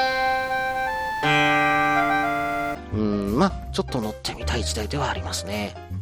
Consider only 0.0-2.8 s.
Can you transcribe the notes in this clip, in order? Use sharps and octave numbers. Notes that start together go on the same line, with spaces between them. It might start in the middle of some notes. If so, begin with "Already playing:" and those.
Already playing: C4 G5
G5
G5
A5
D3 G5
F5
G5
F5